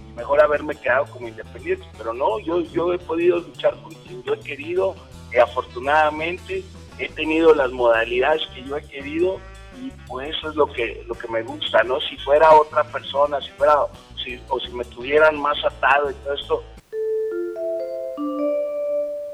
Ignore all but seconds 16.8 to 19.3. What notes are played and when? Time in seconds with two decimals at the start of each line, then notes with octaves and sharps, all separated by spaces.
16.93 A4
17.31 F4
17.56 E5
17.80 C5
18.17 D4
18.39 D5